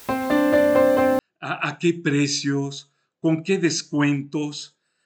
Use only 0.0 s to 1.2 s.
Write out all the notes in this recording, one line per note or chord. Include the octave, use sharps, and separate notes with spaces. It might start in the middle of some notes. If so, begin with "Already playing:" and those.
C4 C5
D4 D5
D4 D5
C4 C5
C4 C5